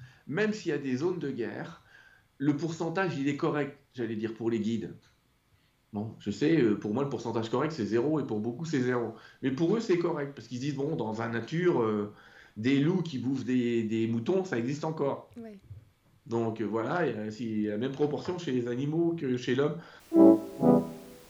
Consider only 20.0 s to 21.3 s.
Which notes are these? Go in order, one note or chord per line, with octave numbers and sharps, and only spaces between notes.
A2 G3 C#4 E4
E2 C#3 E3 G3 B3